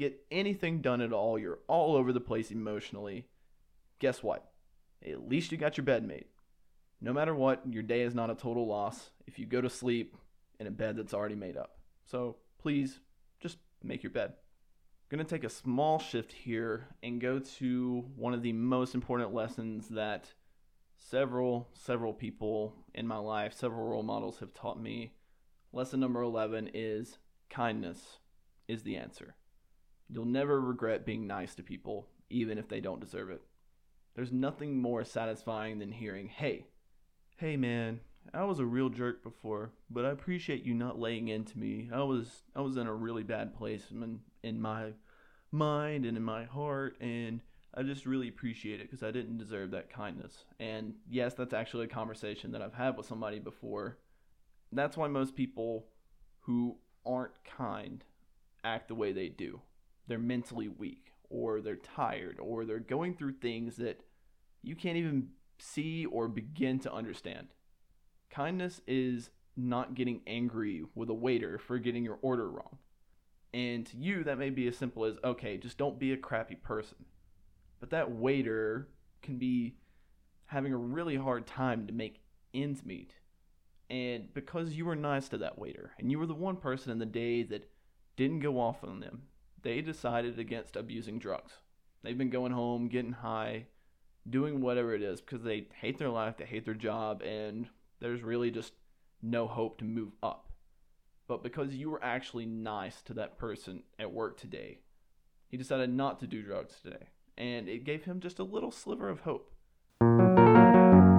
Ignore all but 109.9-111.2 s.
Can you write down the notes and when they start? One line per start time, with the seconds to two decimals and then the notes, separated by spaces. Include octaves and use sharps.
110.01 A#2
110.19 F#3
110.37 A#2 A#4
110.47 A4
110.55 F#3 A#3 A#4
110.74 F#3
110.92 F#2